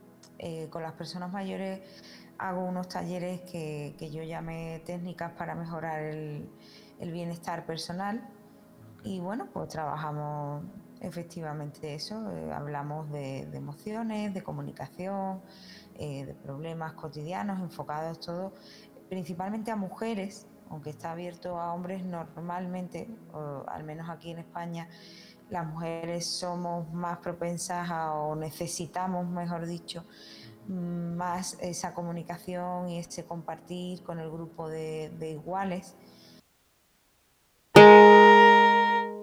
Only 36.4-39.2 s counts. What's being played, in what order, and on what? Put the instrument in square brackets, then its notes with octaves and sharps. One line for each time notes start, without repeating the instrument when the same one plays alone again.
[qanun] G#3 [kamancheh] A#4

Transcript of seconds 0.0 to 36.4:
Eh, con las personas mayores hago unos talleres que, yo llame técnicas para mejorar el, bienestar personal. Y bueno, pues trabajamos efectivamente eso, eh, hablamos de emociones, de comunicación, eh, de problemas cotidianos enfocados todo principalmente a mujeres, aunque está abierto a hombres normalmente, o al menos aquí en España, las mujeres somos más propensas o necesitamos, mejor dicho, más esa comunicación y ese compartir con el grupo de, iguales.